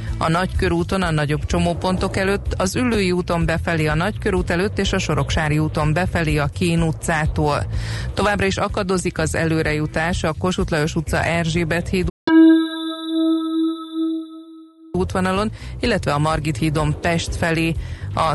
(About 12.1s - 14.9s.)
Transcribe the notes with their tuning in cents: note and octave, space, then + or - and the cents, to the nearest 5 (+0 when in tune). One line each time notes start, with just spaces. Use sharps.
E4 -35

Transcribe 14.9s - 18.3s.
útvonalon, illetve a Margit hídon Pest felé, a